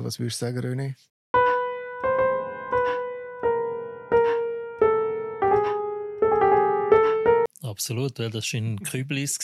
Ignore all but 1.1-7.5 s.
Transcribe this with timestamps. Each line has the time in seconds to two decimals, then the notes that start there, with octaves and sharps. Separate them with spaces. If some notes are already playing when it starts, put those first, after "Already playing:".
1.34 B4
2.04 C5
2.19 C5
2.72 B4
3.43 A#4
4.12 A#4
4.81 A4
5.42 G4
5.51 G#4
6.22 A4
6.32 G#4
6.41 G4
6.52 G#4
6.92 A4
7.26 A#4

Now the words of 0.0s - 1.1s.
Was würdest du sagen, René?